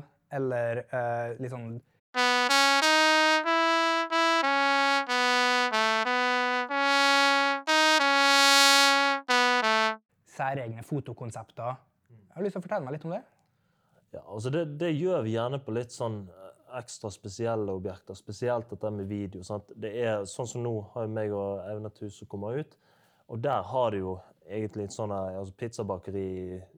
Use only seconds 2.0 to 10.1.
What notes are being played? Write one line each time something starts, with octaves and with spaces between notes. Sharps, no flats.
B3
C#4
D#4
E4
E4
C#4
B3
A3
B3
C#4
D#4
C#4
B3
A3